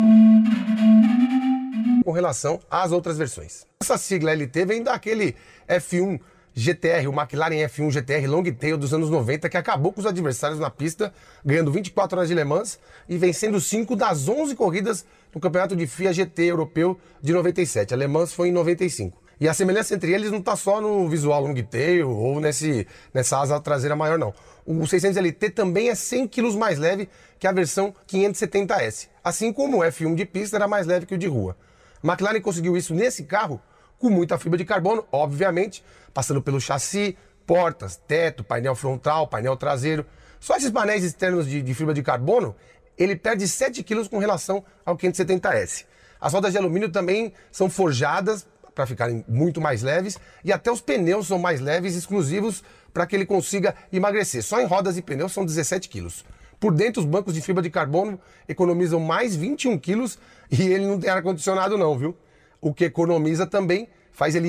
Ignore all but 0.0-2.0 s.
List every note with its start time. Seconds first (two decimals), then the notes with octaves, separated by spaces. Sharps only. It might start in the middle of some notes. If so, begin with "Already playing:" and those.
Already playing: A3
0.45 B3
0.50 A3
0.55 G3
0.66 A3
0.76 A3
1.02 C4
1.08 B3
1.19 C4
1.29 C4
1.41 C4
1.73 A3
1.83 B3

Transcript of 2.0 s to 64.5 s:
com relação às outras versões. Essa sigla LT vem daquele F1 GTR, o McLaren F1 GTR Longtail dos anos 90, que acabou com os adversários na pista, ganhando 24 horas de Le Mans e vencendo 5 das 11 corridas no campeonato de FIA GT europeu de 97. A Le Mans foi em 95. E a semelhança entre eles não está só no visual longtail ou nesse, nessa asa traseira maior, não. O 600 LT também é 100 kg mais leve que a versão 570S, assim como o F1 de pista era mais leve que o de rua. McLaren conseguiu isso nesse carro com muita fibra de carbono, obviamente, passando pelo chassi, portas, teto, painel frontal, painel traseiro. Só esses painéis externos de, de fibra de carbono, ele perde 7 kg com relação ao 570S. As rodas de alumínio também são forjadas para ficarem muito mais leves e até os pneus são mais leves, exclusivos para que ele consiga emagrecer. Só em rodas e pneus são 17 quilos. Por dentro, os bancos de fibra de carbono economizam mais 21 quilos e ele não tem ar-condicionado não, viu? O que economiza também faz ele